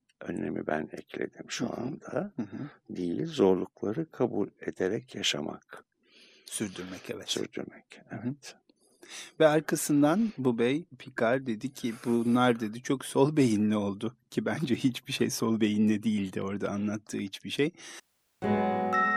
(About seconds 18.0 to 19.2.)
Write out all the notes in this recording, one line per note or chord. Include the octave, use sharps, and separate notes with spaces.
F#3 G#3 B3
E6 A#6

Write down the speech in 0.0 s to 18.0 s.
Önlemi ben ekledim şu Hı hı. anda. Hı hı. Değil, zorlukları kabul ederek yaşamak, Sürdürmek evet. sürdürmek. hı. Evet. Ve arkasından bu bey Picard dedi ki bunlar dedi çok sol beyinli oldu. Ki bence hiçbir şey sol beyinli değildi orada anlattığı hiçbir şey.